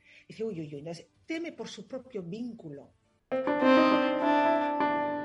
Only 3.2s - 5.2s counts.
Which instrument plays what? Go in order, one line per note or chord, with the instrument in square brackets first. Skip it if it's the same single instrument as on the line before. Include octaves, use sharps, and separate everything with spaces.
[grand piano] C4
D4
[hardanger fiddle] C4 [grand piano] D#4
[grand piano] D#4
D4
[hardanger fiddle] D4 [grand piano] E4
[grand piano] E4
D4